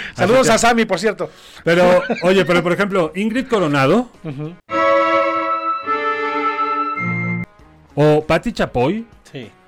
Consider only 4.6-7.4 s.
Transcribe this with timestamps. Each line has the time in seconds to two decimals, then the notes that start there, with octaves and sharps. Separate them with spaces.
4.71 E4 C#5 E6
5.82 D4 G#4 A4
6.96 A#2 F3 C7